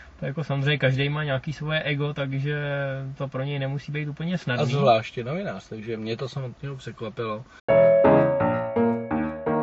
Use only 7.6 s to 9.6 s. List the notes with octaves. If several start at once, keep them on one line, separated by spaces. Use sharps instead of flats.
E1 C#5 E5
E2 C#3 G#3 D#4
A#1
A#2 A#3
D#2
D#3 A#3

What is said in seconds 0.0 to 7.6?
To jako samozřejmě každý má nějaký svoje ego, takže to pro něj nemusí být úplně A snadný. zvláště novinář, takže mě to samotného překvapilo.